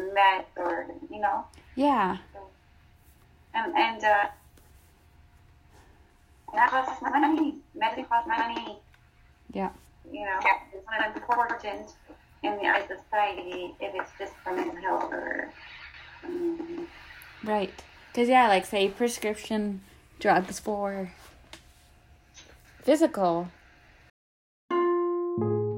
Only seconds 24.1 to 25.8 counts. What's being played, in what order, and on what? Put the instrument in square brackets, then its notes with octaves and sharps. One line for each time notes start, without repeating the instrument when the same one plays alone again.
[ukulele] F4
[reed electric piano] A2 G#4